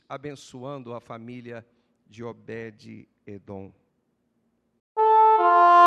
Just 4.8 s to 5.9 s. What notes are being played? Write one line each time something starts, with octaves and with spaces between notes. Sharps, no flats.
A4
F4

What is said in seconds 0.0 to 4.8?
abençoando a família de Obed-Edom.